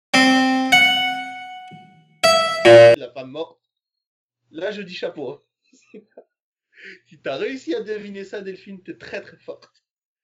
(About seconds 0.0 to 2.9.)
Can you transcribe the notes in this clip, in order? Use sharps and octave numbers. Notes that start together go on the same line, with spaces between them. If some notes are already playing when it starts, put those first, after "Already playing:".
C4
F#5
E5
A#2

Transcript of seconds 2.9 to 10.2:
de la femme morte. Là, je dis chapeau. si t'as réussi à deviner ça, Delphine, t'es très très forte.